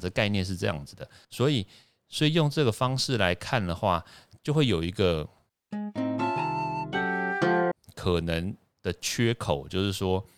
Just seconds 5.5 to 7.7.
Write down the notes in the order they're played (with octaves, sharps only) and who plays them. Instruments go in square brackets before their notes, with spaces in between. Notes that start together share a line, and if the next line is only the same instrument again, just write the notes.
[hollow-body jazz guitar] G#3
[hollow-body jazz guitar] A2 C4 [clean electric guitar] D#4
[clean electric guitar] C#4 [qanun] F4 E5 [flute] A5
[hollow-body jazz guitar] C2 G#5 A#5 [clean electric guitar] D#3
[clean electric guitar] F#3 C#4 A4 [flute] G4 [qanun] F#5
[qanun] F3 [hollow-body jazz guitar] G#3 [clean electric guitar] E4 A4 F#5